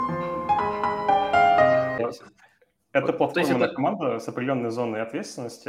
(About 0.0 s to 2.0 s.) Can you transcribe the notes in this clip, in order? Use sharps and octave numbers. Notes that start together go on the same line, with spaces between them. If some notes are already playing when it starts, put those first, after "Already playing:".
Already playing: B3 C6
F3
D#2
G#5
G#3 B5
G#3 B5
D4 G5
G#2 F5
C3 D#5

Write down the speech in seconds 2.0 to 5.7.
интересен. Это, это вот, платформенная это... команда с определенной зоной ответственности,